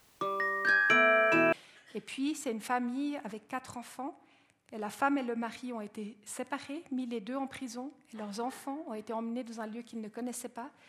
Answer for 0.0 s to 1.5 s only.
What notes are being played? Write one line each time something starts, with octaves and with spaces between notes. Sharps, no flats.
G3 D6
A#6
G5 G#5 G6 G#6
A3 B3 E6 D7 F#7
B2 E3 B5 E7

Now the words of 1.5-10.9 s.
Et puis c'est une famille avec quatre enfants la femme et le mari ont été séparés, mis les deux en prison, et leurs enfants ont été emmenés dans un lieu qu'ils ne connaissaient pas,